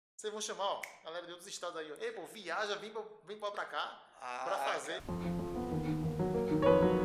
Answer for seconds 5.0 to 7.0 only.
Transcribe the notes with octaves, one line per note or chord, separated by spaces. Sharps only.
F2
F3
F2
B3
D#2
D#3
D#2
F#3
A#3
D#3
C#5
F2 B4
F#3